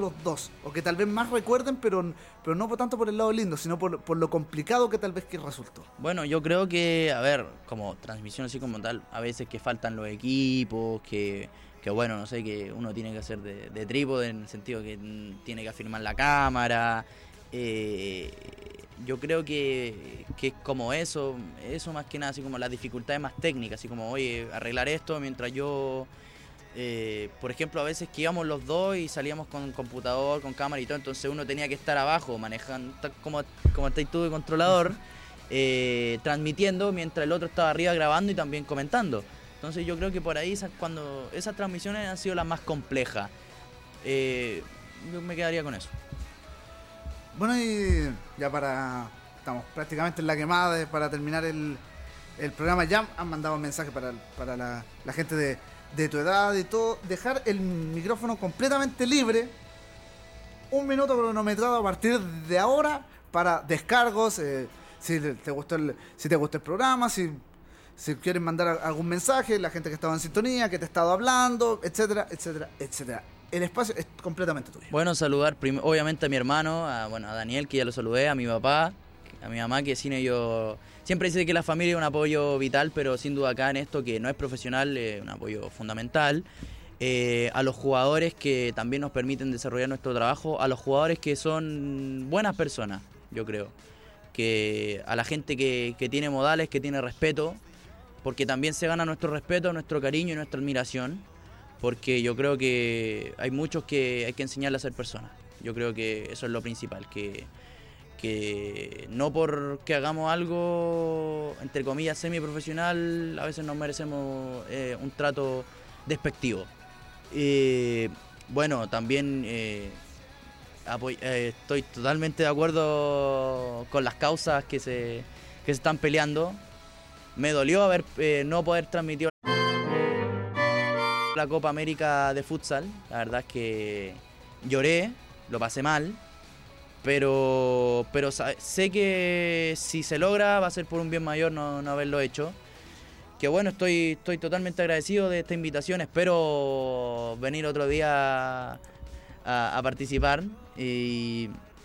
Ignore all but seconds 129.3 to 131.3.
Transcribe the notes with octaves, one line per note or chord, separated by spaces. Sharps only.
B2 F3 A4 C5 C6 G6
D#3 G#3 B3 A#4
G#2 G3
B2 D4 D5 B5 C#6
A#4 C6 D6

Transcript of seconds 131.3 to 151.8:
la Copa América de futsal. La verdad es que lloré, lo pasé mal. Pero, pero sé que si se logra va a ser por un bien mayor no, no haberlo hecho. Que bueno, estoy, estoy totalmente agradecido de esta invitación. Espero venir otro día a, a participar. Y,